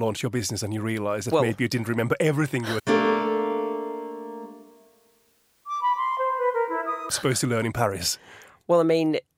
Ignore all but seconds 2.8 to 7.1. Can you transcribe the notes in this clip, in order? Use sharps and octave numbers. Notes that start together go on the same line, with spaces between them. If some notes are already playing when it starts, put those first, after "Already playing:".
A3 A#3 D4 G4 A4
D6
B5
C6
C5
B4
A#4
E4
D#6